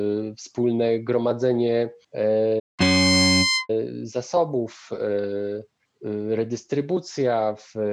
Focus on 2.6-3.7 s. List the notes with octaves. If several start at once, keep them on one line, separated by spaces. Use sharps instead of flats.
F#2 C#4 C6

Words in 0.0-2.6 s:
E, wspólne gromadzenie e,